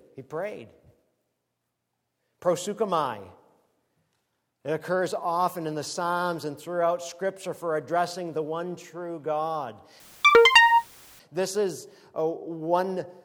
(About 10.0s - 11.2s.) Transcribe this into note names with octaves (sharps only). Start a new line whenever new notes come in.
D6
A#4
C6
A#5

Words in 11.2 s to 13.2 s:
This is one